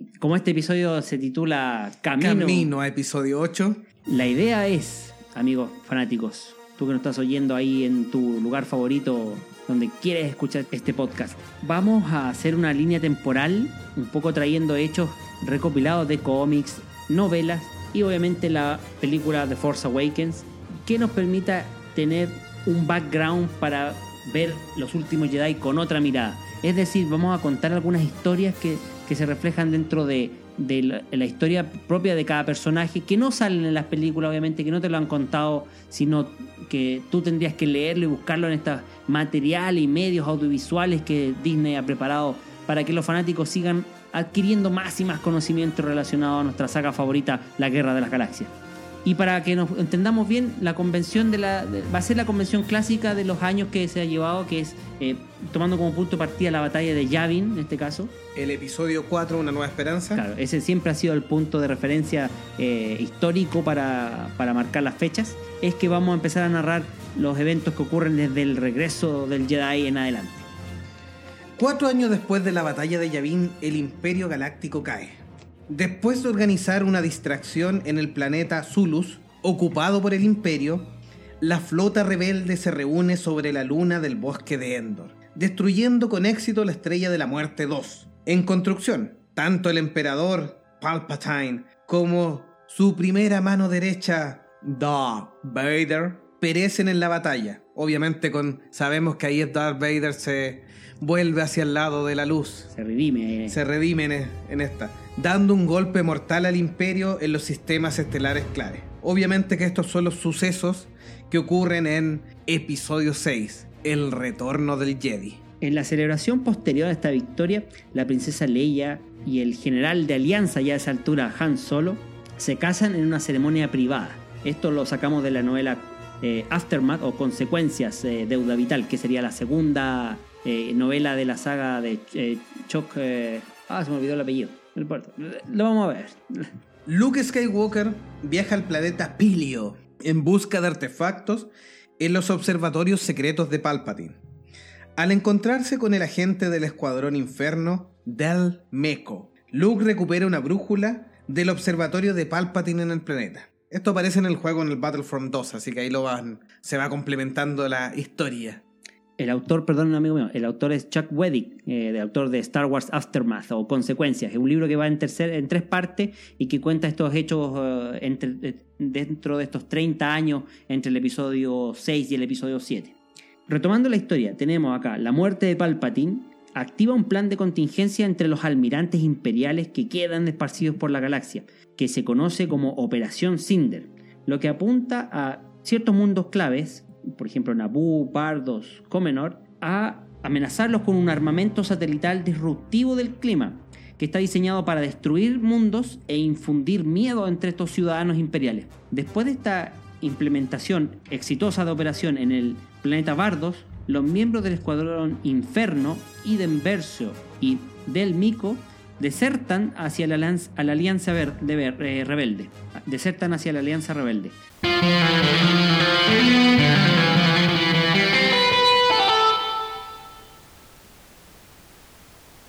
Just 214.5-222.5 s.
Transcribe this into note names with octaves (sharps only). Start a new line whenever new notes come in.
F3
F3
E3
D3
E3
F3
E3
F3
A3
B3
D3
G3
F3
E3
F3
E3
F3
F3
E3
E3
G3
C4
B4
B4
A4
G4
A4